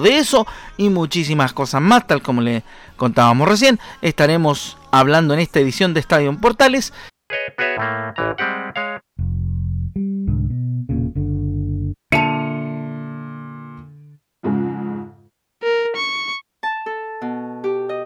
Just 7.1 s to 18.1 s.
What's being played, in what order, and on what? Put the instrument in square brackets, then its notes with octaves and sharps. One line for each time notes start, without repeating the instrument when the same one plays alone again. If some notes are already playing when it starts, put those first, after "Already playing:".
[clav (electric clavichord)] G#4 B4 C#5 D#5
B3 F#4 G#4 B4 C#5 E5
A2 A3 A#3
A1 E3 A#5
G3 G#3 C4 G4 F#5
G#3 C#5 F5
[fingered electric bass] F1
G3
C2 G#2 D3
B2
E1 A#2 C#3
F#1 D3
[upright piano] A#2 [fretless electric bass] D3 [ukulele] E5 A5 [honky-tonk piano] C#7 D#7 F7
[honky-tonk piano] F2 G#2 C#3 F3 G#3
[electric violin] A#4
C#6
[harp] A5
A4
B2
G4
D#5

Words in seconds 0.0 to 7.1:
De eso y muchísimas cosas más, tal como le contábamos recién, estaremos hablando en esta edición de Estadio Portales,